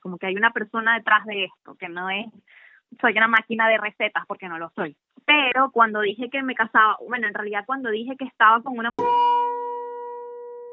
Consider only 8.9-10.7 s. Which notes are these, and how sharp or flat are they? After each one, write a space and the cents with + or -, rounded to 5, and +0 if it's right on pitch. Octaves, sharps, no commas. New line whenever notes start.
B4 -45